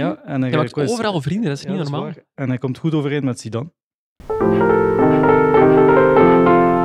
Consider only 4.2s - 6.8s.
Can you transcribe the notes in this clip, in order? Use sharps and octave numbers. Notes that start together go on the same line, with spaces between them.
A4
A2 F3 G4
A#4
A4
C3 D#3 A4
A#4
A4
A4
C3 D#3 G4
A4
A#4
C5
C3 F3 A4
F4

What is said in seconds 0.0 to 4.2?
Ja, en hij Je maakt overal vrienden, dat is Ja, niet is normaal. En hij komt goed overeen met Zidane.